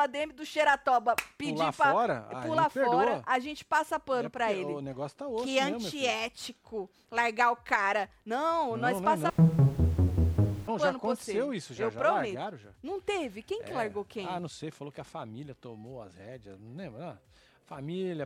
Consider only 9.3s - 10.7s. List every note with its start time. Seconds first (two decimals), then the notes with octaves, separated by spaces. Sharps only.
9.38 E3
9.59 C#3
9.79 E2
9.98 F#2
10.18 E2
10.38 G#2